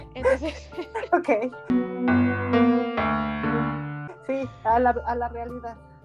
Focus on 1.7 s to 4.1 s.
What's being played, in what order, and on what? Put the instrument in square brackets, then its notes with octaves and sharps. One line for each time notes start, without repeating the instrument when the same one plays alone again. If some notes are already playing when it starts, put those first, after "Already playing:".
Already playing: [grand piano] F#3 [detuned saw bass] B3
[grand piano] G1
A#3
D2
[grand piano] D3 [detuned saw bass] A#3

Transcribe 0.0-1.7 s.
Entonces. ok,